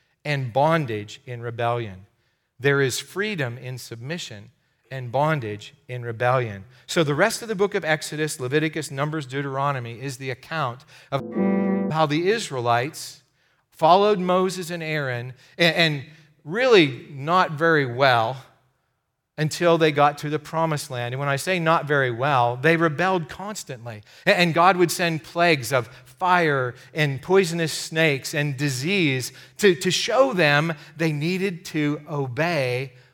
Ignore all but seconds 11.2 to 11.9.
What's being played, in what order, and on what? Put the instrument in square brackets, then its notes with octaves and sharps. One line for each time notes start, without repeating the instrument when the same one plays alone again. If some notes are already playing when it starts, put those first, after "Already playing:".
Already playing: [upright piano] A2 F3 B3
[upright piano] A2 F3 B3 [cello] G3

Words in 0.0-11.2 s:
and bondage in rebellion. There is freedom in submission and bondage in rebellion. So, the rest of the book of Exodus, Leviticus, Numbers, Deuteronomy is the account of